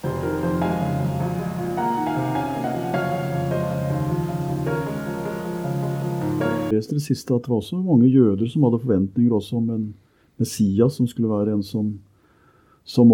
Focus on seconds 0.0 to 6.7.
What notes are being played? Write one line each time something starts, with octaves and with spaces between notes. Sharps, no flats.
F1 C5
D#3 A#4
F2 C5
G#3 F5 G#5
C#3
F#2
A#1
G#3
A#2
A#3 F#5 A#5
D#3
F5 G#5
C3
C#4 F5 G#5
A#3
D#5 F#5
F3
F#1 C#5 F5
C#3
F2
G#3 C5 D#5
C#3
D#2
F3
C#3
D#2
C#4 A#4 C#5
G#3
F3
G#3
F3
C#3
G#3
F3
G#2
A#3 A#4 C#5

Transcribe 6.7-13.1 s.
leste det siste at det var også mange jøder som hadde forventninger også om en Messias som skulle være en som, som